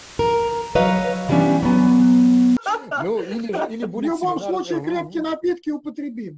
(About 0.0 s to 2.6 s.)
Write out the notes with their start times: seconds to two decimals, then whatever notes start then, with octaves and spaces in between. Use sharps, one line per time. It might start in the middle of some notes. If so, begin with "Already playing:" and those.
0.19 A#4
0.75 F#3 B4 C#5 D#5 F5
1.29 E3 G3 A3 B3 C#4 D4
1.63 F#3 B3